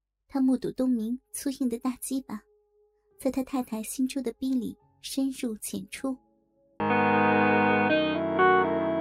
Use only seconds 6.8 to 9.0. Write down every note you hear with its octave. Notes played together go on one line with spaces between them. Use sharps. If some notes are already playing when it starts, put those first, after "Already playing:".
Already playing: G#2 D#3 G#3
B3
F#2 D#3 A3 D#4
E4
F#4
E4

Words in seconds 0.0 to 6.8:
他目睹东明粗硬的大鸡巴，在他太太新出的逼里深入浅出，